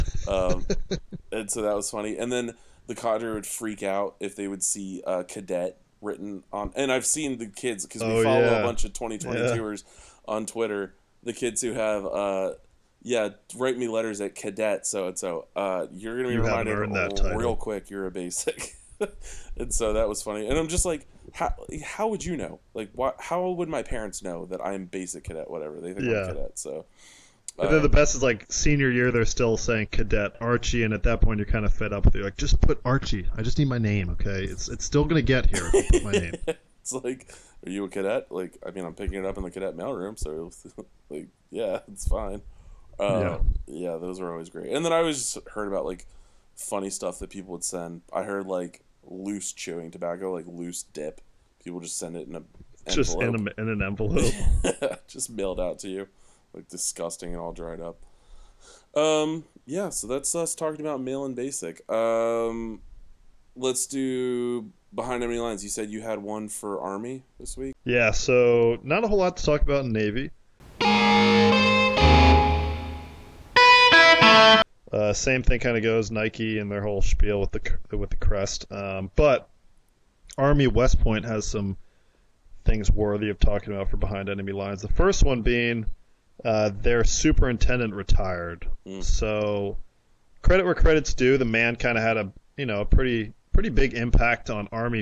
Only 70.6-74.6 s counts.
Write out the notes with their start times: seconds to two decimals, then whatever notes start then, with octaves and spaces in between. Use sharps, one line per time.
70.82 G#3 A#4 G#5
71.52 C5
71.98 D#2 C4 G#4
73.57 B4
73.93 E4
74.22 A3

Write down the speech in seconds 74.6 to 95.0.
Uh, same thing kind of goes Nike and their whole spiel with the with the crest. Um, but Army West Point has some things worthy of talking about for behind enemy lines. The first one being uh, their superintendent retired. So credit where credit's due. The man kind of had a you know a pretty pretty big impact on Army